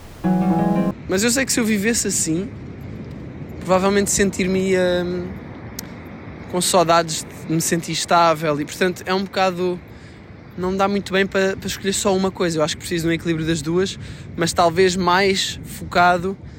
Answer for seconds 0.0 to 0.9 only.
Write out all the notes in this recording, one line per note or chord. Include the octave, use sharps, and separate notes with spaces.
E3 F#3
G3
E3
G#3
C4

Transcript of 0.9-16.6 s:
Mas eu sei que se eu vivesse assim, provavelmente sentir-me hum, com saudades de me sentir estável e portanto é um bocado. Não dá muito bem para, para escolher só uma coisa. Eu acho que preciso de um equilíbrio das duas, mas talvez mais focado